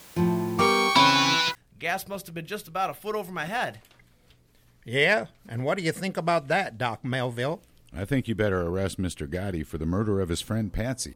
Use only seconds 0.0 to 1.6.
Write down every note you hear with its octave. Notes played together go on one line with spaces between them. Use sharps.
A2 F3
G3 B3 A#4 G5 C#6 D6
C#3 C4 C#4 E4 B4 B5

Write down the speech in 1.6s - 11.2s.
Gas must have been just about a foot over my head. Yeah? And what do you think about that, Doc Melville? I think you better arrest Mr. Gaddy for the murder of his friend Patsy.